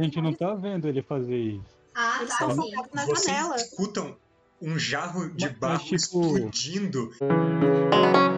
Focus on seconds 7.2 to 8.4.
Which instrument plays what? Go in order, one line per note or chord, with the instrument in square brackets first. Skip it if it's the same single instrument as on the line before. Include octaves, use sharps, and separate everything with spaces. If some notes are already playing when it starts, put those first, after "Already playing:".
Already playing: [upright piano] C#3
E3
C#3
[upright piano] F#3 [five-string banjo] G#3
[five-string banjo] B3
C#4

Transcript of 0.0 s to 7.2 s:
gente não tá vendo ele fazer isso. Ah, Eles tá, estão focados na vocês janela. escutam um jarro de Mas, barro tipo- explodindo